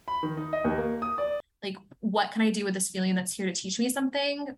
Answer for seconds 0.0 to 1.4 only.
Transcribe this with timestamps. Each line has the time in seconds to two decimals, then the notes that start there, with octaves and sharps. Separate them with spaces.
0.08 B5
0.23 D#3
0.37 D#4
0.53 D#5
0.64 D#2
0.78 A#3
1.02 D#6
1.18 D5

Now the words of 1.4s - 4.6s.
like what can i do with this feeling that's here to teach me something?